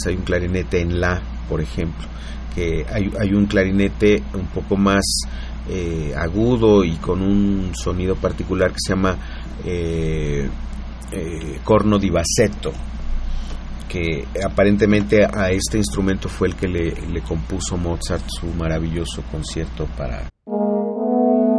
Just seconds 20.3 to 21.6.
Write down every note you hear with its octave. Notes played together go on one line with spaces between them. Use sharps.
G#3 A#3
A3 B3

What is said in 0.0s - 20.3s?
Hay un clarinete en la, por ejemplo, que hay, hay un clarinete un poco más eh, agudo y con un sonido particular que se llama eh, corno di bassetto que aparentemente a este instrumento fue el que le, compuso Mozart su maravilloso concierto para